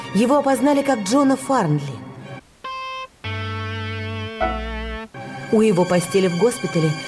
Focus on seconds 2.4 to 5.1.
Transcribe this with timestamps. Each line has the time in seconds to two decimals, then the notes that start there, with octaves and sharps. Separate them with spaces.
2.65 C5
3.24 G2 A3
4.41 A#1 E5 F#5